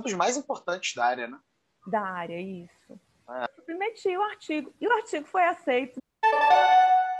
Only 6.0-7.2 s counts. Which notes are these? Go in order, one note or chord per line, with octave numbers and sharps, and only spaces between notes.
A5
D5
A5
F#5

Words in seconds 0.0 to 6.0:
dos mais importantes da área, né? Da área, isso. É. Submeti o artigo. E o artigo foi aceito,